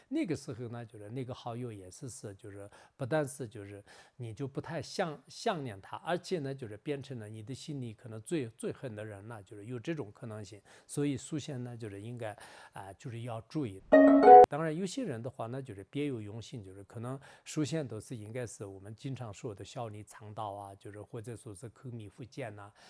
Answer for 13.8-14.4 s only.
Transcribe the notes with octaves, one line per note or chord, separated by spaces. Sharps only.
C#4 D#5
E5
G#4 B4 F#5